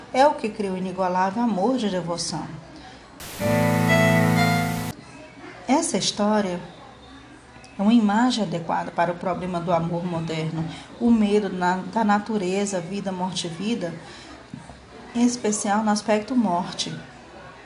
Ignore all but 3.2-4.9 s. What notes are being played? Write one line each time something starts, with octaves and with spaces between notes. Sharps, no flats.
A2 E3 B3 D5
E5
F5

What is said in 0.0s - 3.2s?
é o que cria o inigualável amor de devoção.